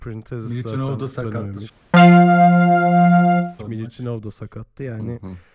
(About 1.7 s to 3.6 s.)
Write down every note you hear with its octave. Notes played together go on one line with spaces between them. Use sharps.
F3 F5